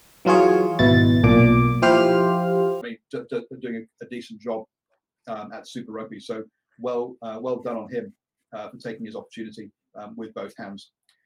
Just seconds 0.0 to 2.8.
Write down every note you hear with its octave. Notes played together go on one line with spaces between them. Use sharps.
E3 F#3 F4 G#4 C#5
G#1 B2 E4 A6
B1 A#2 D6
F3 E4 G4 C5 F5 F6